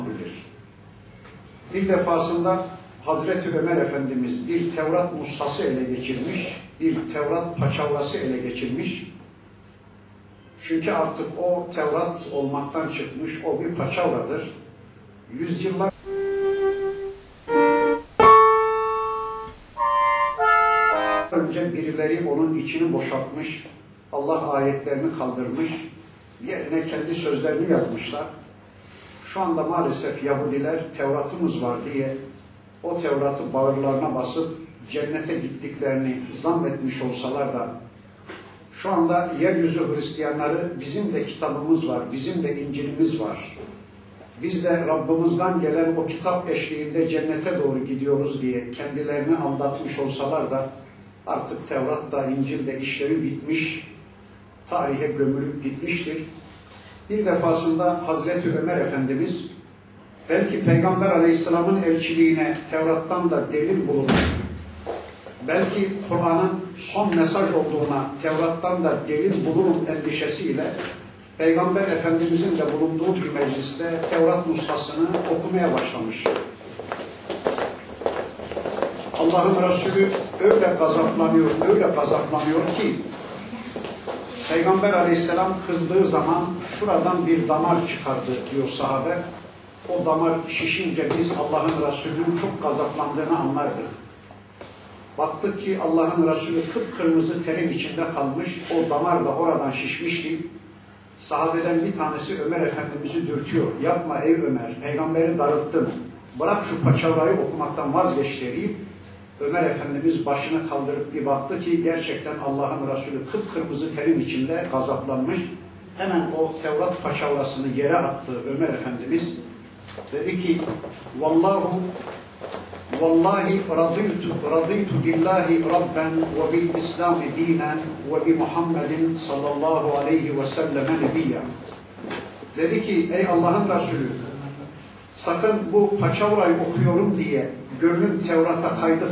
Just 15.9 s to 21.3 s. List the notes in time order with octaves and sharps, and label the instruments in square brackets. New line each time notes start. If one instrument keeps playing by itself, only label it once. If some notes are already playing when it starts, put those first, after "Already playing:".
[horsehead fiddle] G4
D4 A#4
[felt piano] A4 C#6
[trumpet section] D5 A#5 C6
A4 F5
G#3 D#4 E4 C5 D#5 G5